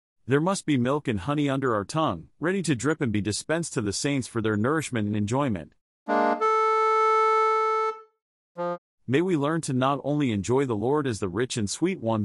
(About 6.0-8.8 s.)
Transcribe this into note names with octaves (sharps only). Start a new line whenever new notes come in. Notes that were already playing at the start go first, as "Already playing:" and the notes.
G#3 A#3 D4
A4
F3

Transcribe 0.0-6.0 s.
There must be milk and honey under our tongue, ready to drip and be dispensed to the saints for their nourishment and enjoyment.